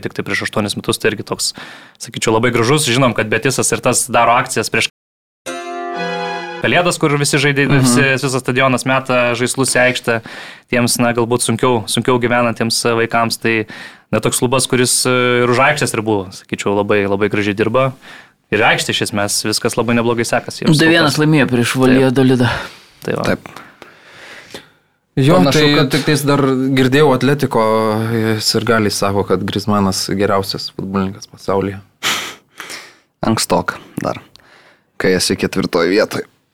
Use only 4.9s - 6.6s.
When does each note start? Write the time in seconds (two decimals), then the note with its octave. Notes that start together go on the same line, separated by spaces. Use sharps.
5.46 C4 F4 G4
5.93 F3 B4 G#5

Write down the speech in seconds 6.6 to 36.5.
Kalėdas, kur visi žaidėjai, mhm. visi, visas stadionas meta žaislus į aikštę, tiems, na, galbūt sunkiau, sunkiau gyvenantiems vaikams. Tai, na, toks klubas, kuris e, ir už aikštės ribų, sakyčiau, labai, labai gražiai dirba. Ir aikštė iš esmės viskas labai neblogai sekasi. jiems kol 2-1 kas. laimėjo prieš Valiją Dolidą. Tai va. Taip. Jo, Panašu, tai kad- tik tais dar girdėjau atletiko ir gali sako, kad Grismanas geriausias futbolininkas pasaulyje. Ankstok dar, kai esi ketvirtoje vietoje.